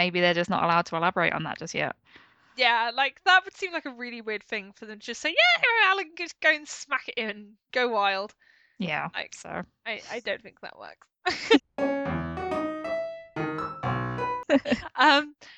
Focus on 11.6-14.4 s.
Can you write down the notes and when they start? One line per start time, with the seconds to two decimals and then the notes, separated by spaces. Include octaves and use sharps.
11.78 C#4
12.05 E2
12.37 F#4
12.51 D#4
12.84 E5
13.36 D#3
13.58 E6
13.83 B1
14.18 B4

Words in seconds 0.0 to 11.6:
maybe they're just not allowed to elaborate on that just yet. Yeah, like that would seem like a really weird thing for them to just say, "Yeah, Alan, just go and smack it in, go wild." Yeah, like so. I I don't think that works.